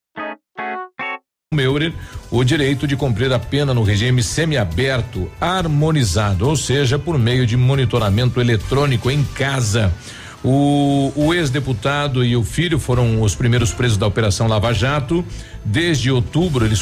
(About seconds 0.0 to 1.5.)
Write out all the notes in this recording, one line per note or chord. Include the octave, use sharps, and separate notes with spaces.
A3 C#4 D#4 G#4
A3 C#4 F#4 G#4
C4 F#4 A4 C#5